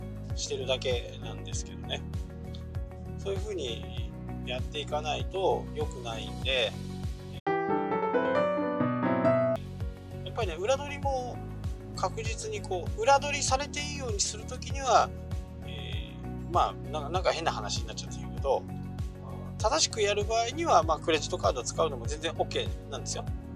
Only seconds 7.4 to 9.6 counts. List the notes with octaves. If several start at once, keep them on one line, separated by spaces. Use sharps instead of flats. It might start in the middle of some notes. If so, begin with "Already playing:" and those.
E3 G4
G3 D4 A4
F#3 A4
A4
C4 E4 B4
C5
F#3 D5
B3 D4
B2
F#3 C4 E4
B2 E5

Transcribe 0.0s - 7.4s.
してるだけなんですけどね。そういうふうにやっていかないと良くないんで、